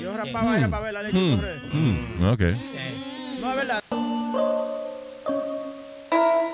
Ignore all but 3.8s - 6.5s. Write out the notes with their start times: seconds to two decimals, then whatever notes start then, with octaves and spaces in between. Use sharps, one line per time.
3.92 A#3 D4
4.34 C5 C#5 D#5
5.26 C#4 C#5 D#5
6.12 E4 A#4